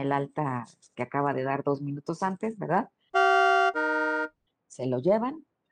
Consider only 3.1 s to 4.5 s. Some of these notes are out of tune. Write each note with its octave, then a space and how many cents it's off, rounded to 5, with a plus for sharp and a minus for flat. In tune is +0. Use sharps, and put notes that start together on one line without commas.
G4 -35 F5 +0
D#4 -15 A#4 +15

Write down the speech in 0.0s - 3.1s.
el alta que acaba de dar dos minutos antes, ¿verdad?